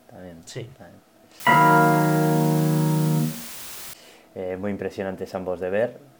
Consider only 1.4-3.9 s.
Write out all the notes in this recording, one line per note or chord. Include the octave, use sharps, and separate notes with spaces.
D#3 F#3 A#3 F5 B5